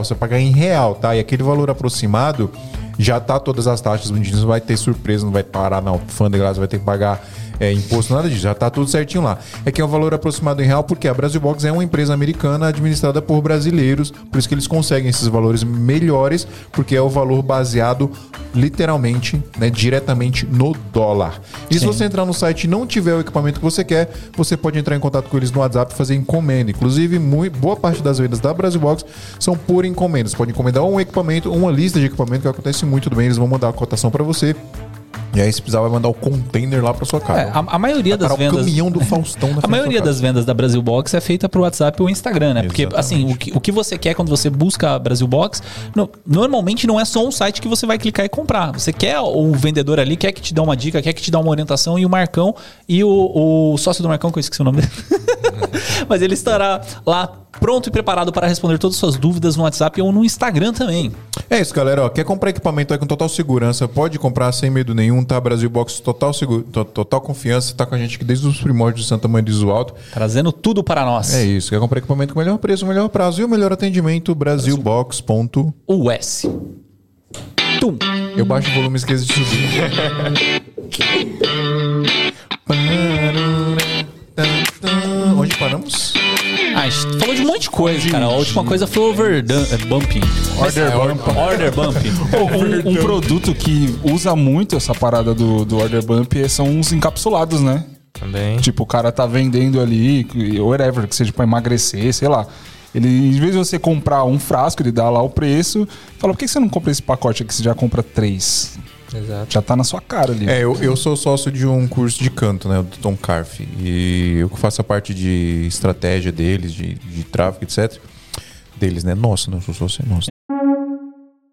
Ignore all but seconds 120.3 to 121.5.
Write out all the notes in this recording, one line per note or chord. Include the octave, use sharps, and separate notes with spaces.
C#4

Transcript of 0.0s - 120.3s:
Você vai pagar em real, tá? E aquele valor aproximado já tá todas as taxas bonitinhas, não vai ter surpresa, não vai parar na alfândega, vai ter que pagar é, imposto, nada disso, já tá tudo certinho lá. É que é um valor aproximado em real, porque a Brasil Box é uma empresa americana administrada por brasileiros, por isso que eles conseguem esses valores melhores, porque é o valor baseado literalmente, né, diretamente no dólar. E se você entrar no site e não tiver o equipamento que você quer, você pode entrar em contato com eles no WhatsApp e fazer encomenda. Inclusive, mui- boa parte das vendas da Brasil Box são por encomenda. Você pode encomendar um equipamento, uma lista de equipamento que acontece muito bem, eles vão mandar a cotação para você. E aí, se precisar, vai mandar o container lá para sua casa. É, a, a maioria das Cara, o vendas. caminhão do Faustão na A maioria da das vendas da Brasil Box é feita pro WhatsApp ou Instagram, né? Porque, Exatamente. assim, o que, o que você quer quando você busca a Brasil Box, no- normalmente não é só um site que você vai clicar e comprar. Você quer o vendedor ali, quer que te dê uma dica, quer que te dê uma orientação, e o Marcão e o, o sócio do Marcão, que eu esqueci o nome dele. Mas ele estará lá pronto e preparado para responder todas as suas dúvidas no WhatsApp ou no Instagram também. É isso, galera. Ó, quer comprar equipamento aí com total segurança? Pode comprar sem medo nenhum, tá? Brasil Box, total, seguro, to- total confiança. Tá com a gente aqui desde os primórdios de Santa Mãe do Iso Alto. Trazendo tudo para nós. É isso. Quer comprar equipamento com melhor preço, melhor prazo e o melhor atendimento? Brasilbox. ponto- O S. Tum. Eu baixo o volume e esqueço de subir. Onde paramos? Ah, a gente falou de um monte de coisa, cara. A última coisa foi o overbumping. Order bump. Order bumping. Um, um produto que usa muito essa parada do, do order bump são os encapsulados, né? Também. Tipo, o cara tá vendendo ali, whatever, que seja pra emagrecer, sei lá. Ele, em vez de você comprar um frasco, ele dá lá o preço. Fala, por que você não compra esse pacote aqui? Você já compra três. Exato. Já tá na sua cara ali. É, eu, eu sou sócio de um curso de canto, né? Do Tom Carf. E eu que faço a parte de estratégia deles, de, de tráfego, etc. Deles, né? Nossa, não, eu sou sócio, é nosso.